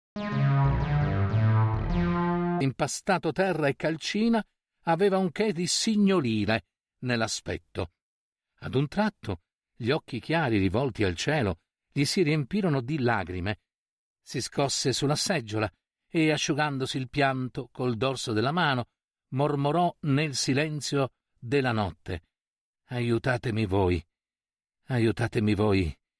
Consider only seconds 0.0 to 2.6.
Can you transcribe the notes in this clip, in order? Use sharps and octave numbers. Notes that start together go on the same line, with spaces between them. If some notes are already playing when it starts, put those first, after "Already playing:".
G#3
C#3
A#1
D3
G2
A2
E1
F3